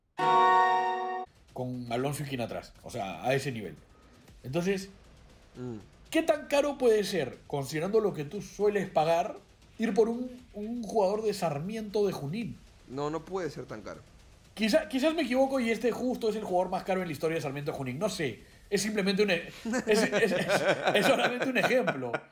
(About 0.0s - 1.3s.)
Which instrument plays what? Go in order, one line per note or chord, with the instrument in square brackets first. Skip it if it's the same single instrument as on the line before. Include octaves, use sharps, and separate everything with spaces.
[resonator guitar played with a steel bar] A#3 B3 F#4 [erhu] A#5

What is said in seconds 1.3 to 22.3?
con Alonso y Quina atrás. O sea, a ese nivel. Entonces, Mm. ¿Qué tan caro puede ser, considerando lo que tú sueles pagar, ir por un, un jugador de Sarmiento de Junín? No, no puede ser tan caro. Quizá- quizás me equivoco y este justo es el jugador más caro en la historia de Sarmiento Junín. No sé. Es simplemente un. Es, es- es- es solamente un ejemplo.